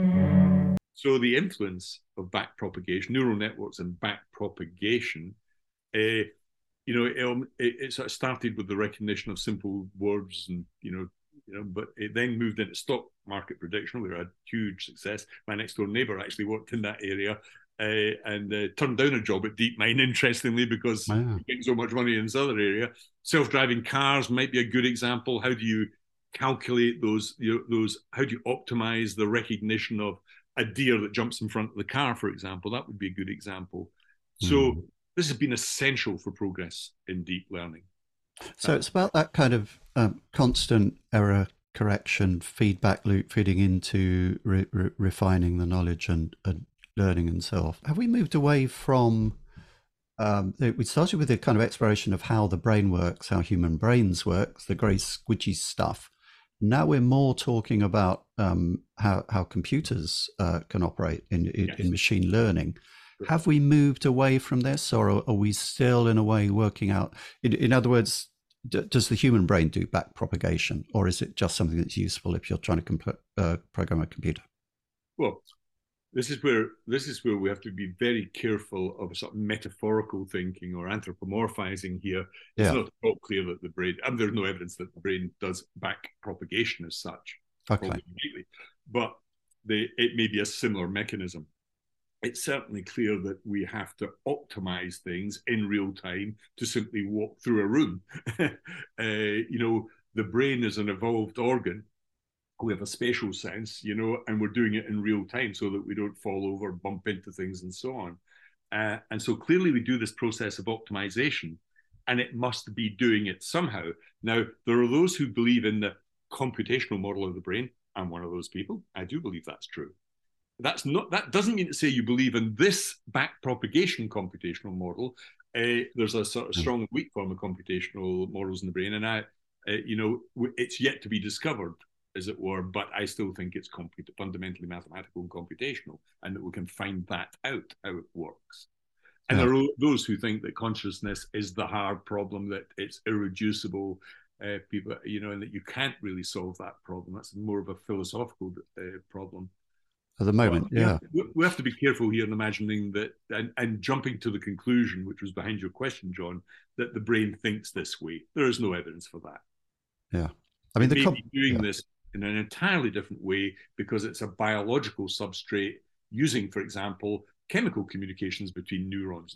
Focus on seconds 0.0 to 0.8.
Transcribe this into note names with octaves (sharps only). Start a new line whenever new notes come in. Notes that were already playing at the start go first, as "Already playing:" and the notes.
Already playing: F#3
F#2 D3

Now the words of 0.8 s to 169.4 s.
So the influence of back propagation, neural networks and back propagation, uh, you know, it, um, it, it, sort of started with the recognition of simple words and, you know, you know, but it then moved into stock market prediction. We had huge success. My next door neighbor actually worked in that area uh, and uh, turned down a job at DeepMind, interestingly, because wow. getting so much money in this other area. Self-driving cars might be a good example. How do you calculate those? You know, those how do you optimize the recognition of a deer that jumps in front of the car, for example. That would be a good example. So mm. this has been essential for progress in deep learning. So it's about that kind of um, constant error correction feedback loop feeding into re- re- refining the knowledge and, and, learning and so on. Have we moved away from? Um, we started with a kind of exploration of how the brain works, how human brains works, the grey squidgy stuff, now we're more talking about um, how, how computers uh, can operate in, in, yes. in, machine learning. Have we moved away from this, or are, are we still, in a way, working out? In, in other words, d- does the human brain do back propagation, or is it just something that's useful if you're trying to comp- uh, program a computer? Well, this is where this is where we have to be very careful of sort of metaphorical thinking or anthropomorphizing here. It's yeah. not at all clear that the brain, and there's no evidence that the brain does back propagation as such. Okay. But they, it may be a similar mechanism. It's certainly clear that we have to optimize things in real time to simply walk through a room. uh, you know, the brain is an evolved organ we have a spatial sense, you know, and we're doing it in real time so that we don't fall over, bump into things, and so on. Uh, and so clearly, we do this process of optimization, and it must be doing it somehow. Now, there are those who believe in the computational model of the brain. I'm one of those people. I do believe that's true. That's not. That doesn't mean to say you believe in this back propagation computational model. Uh, there's a sort of hmm. strong and weak form of computational models in the brain, and I, uh, you know, it's yet to be discovered as it were, but I still think it's fundamentally mathematical and computational, and that we can find that out how it works. And yeah. there are those who think that consciousness is the hard problem, that it's irreducible, uh, people, you know, and that you can't really solve that problem. That's more of a philosophical uh, problem. At the moment, but, yeah. We, we have to be careful here in imagining that and, and jumping to the conclusion, which was behind your question, John, that the brain thinks this way. There is no evidence for that. Yeah. I mean, the com- doing yeah. this in an entirely different way because it's a biological substrate using, for example, chemical communications between neurons.